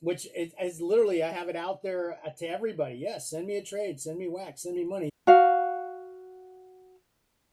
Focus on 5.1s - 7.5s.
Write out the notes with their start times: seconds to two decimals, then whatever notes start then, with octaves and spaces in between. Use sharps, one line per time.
5.27 F#4 F5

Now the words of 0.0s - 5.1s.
Which is, is literally, I have it out there uh, to everybody. Yes, send me a trade, send me Wax, send me money.